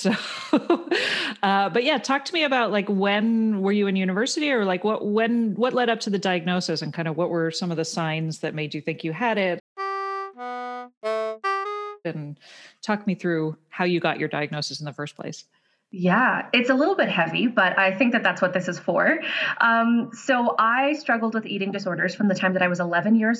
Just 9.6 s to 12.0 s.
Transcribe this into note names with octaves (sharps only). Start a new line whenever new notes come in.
G4
B3
A3
G4
G#4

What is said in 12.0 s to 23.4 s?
And talk me through how you got your diagnosis in the first place. Yeah, it's a little bit heavy, but I think that that's what this is for. Um, so I struggled with eating disorders from the time that I was 11 years